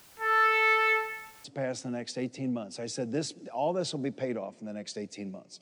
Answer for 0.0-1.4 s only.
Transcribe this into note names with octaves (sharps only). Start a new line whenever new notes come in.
A4